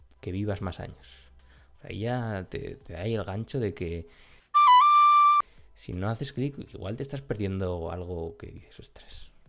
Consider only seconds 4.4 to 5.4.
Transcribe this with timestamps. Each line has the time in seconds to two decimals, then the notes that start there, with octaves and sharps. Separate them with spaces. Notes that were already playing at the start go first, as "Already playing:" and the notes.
4.55 D6
4.67 B5
4.80 D6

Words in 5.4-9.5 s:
si no haces clic, igual te estás perdiendo algo que dices, ostras,